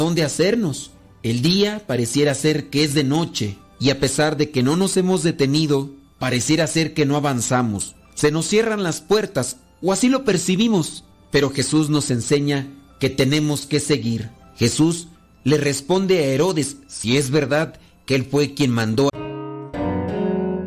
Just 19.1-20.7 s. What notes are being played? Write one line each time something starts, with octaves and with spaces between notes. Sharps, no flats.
C#3 D#4
F#2 A#2 F3 A#3 B3 D4
E2 F#3 G#3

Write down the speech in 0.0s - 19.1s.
dónde hacernos. El día pareciera ser que es de noche y a pesar de que no nos hemos detenido, pareciera ser que no avanzamos. Se nos cierran las puertas o así lo percibimos, pero Jesús nos enseña que tenemos que seguir. Jesús le responde a Herodes si es verdad que él fue quien mandó